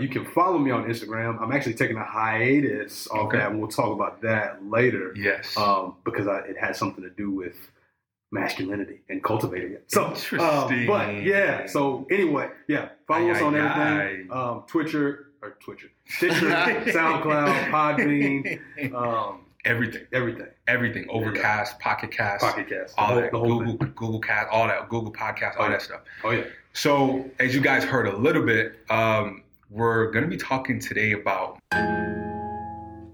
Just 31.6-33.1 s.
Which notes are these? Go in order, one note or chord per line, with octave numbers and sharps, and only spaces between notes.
F2 A2 F3 G#3 G#5 G6 A6